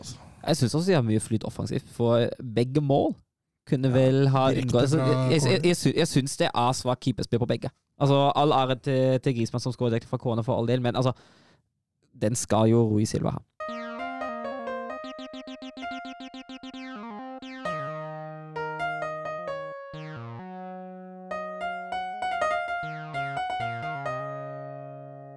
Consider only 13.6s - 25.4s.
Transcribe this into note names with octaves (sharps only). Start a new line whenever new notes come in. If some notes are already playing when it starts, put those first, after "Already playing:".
Already playing: D#5
A#3
C4 F5
D#5
A#3
C#5
C4
A#3
C5
C4 D#5
C4
C4
C4
C4
C4
C4
F5
C4
C4
C4
C4
C4
C4
C4
G#3
A#3
G#3
C4
C4
F3 D#5
D#3
C#3
D#3
A#4
F5
D#5
D#5
F3
D#3 C#5
D#3
A#2
F#3
D#5
F5
F#5
G#3
F#3 F#5
F5
D#5
F5
F5
D#3
C#3 F5
F#5
F#5
A#2 F5
D#3 F5
C#3
C3 D#5
C#3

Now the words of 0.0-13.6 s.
Altså. Jeg syns også de har mye flyt offensivt, for begge mål kunne vel ha direkte unngått altså, Jeg, jeg, jeg, jeg syns det er svakt keeperspill på begge. Altså, All ære til, til Griezmann som skårer direkte fra corner, for all del, men altså Den skal jo Rui Silva ha.